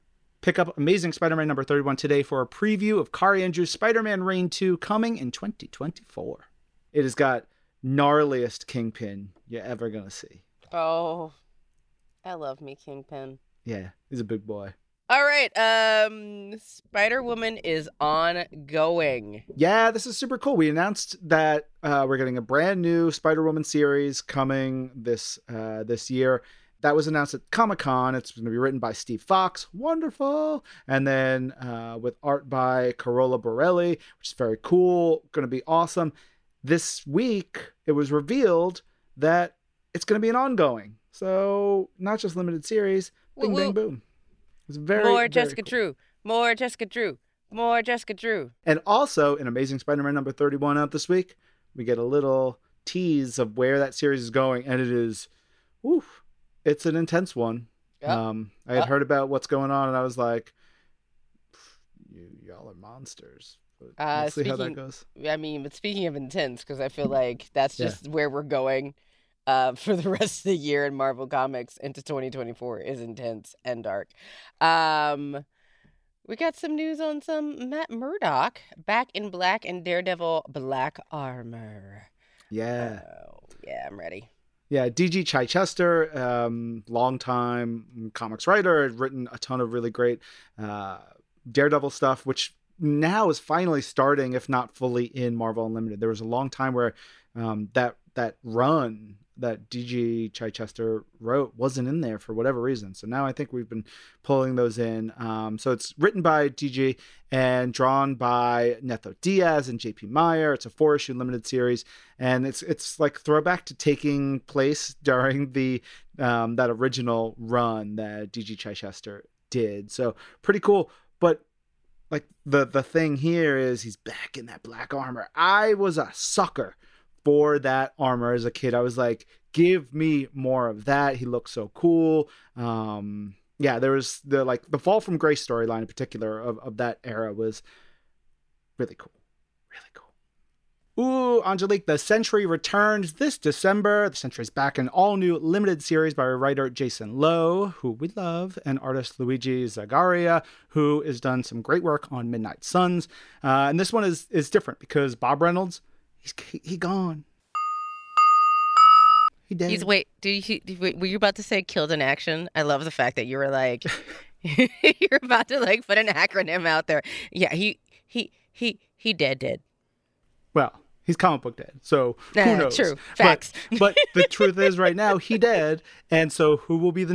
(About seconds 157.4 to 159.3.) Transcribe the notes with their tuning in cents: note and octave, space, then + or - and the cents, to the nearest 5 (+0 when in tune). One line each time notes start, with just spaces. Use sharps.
D#6 -10
D#6 -10
E6 -40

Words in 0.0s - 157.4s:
Pick up Amazing Spider Man number 31 today for a preview of Kaare Andrews' Spider Man Reign 2 coming in 2024. It has got gnarliest Kingpin you're ever to see. Oh, I love me, Kingpin. Yeah, he's a big boy. All right, um, Spider Woman is ongoing. Yeah, this is super cool. We announced that uh, we're getting a brand new Spider Woman series coming this uh, this year. That was announced at Comic Con. It's going to be written by Steve Foxe. Wonderful. And then uh, with art by Carola Borelli, which is very cool. Going to be awesome. This week, it was revealed that it's going to be an ongoing. So, not just limited series. Bing, bang, boom. It's very, More very Jessica cool. Drew. More Jessica Drew. More Jessica Drew. And also in Amazing Spider-Man number 31 out this week, we get a little tease of where that series is going, and it is, oof, it's an intense one. Yep. Um, I had Yep. heard about what's going on, and I was like, you y'all are monsters. But Uh, we'll see how that speaking- goes. I mean, but speaking of intense, because I feel like that's Yeah. just where we're going uh, for the rest of the year in Marvel Comics into 2024 is intense and dark. Um, we got some news on some Matt Murdock back in black and Daredevil Black Armor. Yeah, Oh, yeah, I'm ready. yeah. DG Chichester, um, longtime comics writer, had written a ton of really great uh, Daredevil stuff, which now is finally starting, if not fully, in Marvel Unlimited. There was a long time where um, that that run that DG Chichester wrote wasn't in there for whatever reason. So now I think we've been pulling those in. Um, so it's written by DG and drawn by Neto Diaz and JP Meyer. It's a four issue limited series, and it's it's like throwback to taking place during the um, that original run that DG Chichester did. So pretty cool. But like the the thing here is he's back in that black armor. I was a sucker for that armor as a kid. I was like, give me more of that. He looks so cool. Um, yeah, there was the like the Fall from Grace storyline in particular of, of that era was really cool. Really cool. Ooh, Angelique, The Sentry returns this December. The Sentry is back in all new limited series by writer Jason Loo, who we love, and artist Luigi Zagaria, who has done some great work on Midnight Suns. Uh, and this one is is different because Bob Reynolds, he's he, he gone.